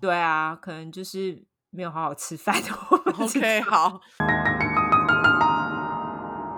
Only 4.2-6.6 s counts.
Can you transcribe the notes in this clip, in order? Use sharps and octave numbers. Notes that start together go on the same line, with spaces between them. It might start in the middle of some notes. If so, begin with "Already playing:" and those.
Already playing: D#2 D#3 G#3 G#6
A#6
A#6
C#7
D#6
D#6
F6
F6
A#5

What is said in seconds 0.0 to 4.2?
对啊，可能就是没有好好吃饭。OK，好。